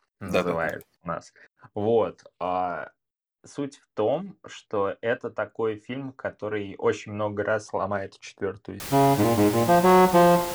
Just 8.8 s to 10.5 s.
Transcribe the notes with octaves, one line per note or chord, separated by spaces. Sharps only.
C#3
G#2
A#2
G#2
A#2
F3
F#3
F3